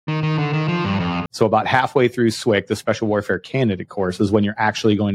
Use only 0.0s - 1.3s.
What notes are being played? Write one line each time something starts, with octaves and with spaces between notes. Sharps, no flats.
D#3
D#3
D3
D#3
F3
G2
F2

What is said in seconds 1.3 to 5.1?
So about halfway through SWIC, the special warfare candidate course is when you're actually going